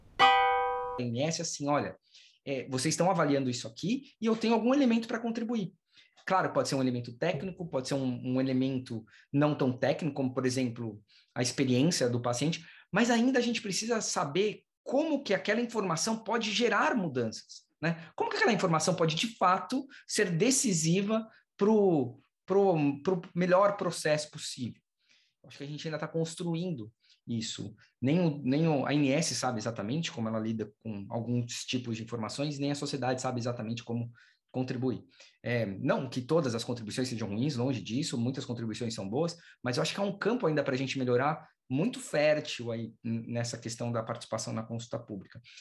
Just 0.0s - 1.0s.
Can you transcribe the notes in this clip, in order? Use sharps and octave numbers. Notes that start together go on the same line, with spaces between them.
B4 G5 C#6 D#6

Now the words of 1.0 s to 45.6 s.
a INS assim: olha, é, vocês estão avaliando isso aqui e eu tenho algum elemento para contribuir. Claro, pode ser um elemento técnico, pode ser um, um elemento não tão técnico, como, por exemplo, a experiência do paciente, mas ainda a gente precisa saber como que aquela informação pode gerar mudanças. Né? Como que aquela informação pode, de fato, ser decisiva para o pro, pro melhor processo possível? Acho que a gente ainda está construindo isso. Nem, o, nem a ANS sabe exatamente como ela lida com alguns tipos de informações, nem a sociedade sabe exatamente como contribuir. É, não que todas as contribuições sejam ruins, longe disso, muitas contribuições são boas, mas eu acho que há um campo ainda para a gente melhorar muito fértil aí nessa questão da participação na consulta pública,